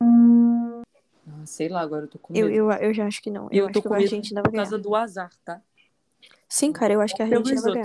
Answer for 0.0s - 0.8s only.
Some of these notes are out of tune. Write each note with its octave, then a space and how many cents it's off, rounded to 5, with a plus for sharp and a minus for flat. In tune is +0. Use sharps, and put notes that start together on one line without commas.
A#3 +15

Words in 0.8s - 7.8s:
Ah, sei lá, agora eu tô com Eu, medo. eu, eu já acho que não. Eu, eu acho tô que com a Argentina vai por causa ganhar. do azar, tá? Sim, cara, eu acho que a Argentina vai ganhar.